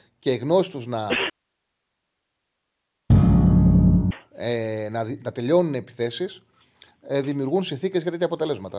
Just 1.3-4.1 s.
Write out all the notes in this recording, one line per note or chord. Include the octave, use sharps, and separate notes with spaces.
A#1 F#2 C#3 G#3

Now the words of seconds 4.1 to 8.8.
ε, να, δι- να τελειώνουν επιθέσεις ε, δημιουργούν συνθήκες για τέτοια αποτελέσματα.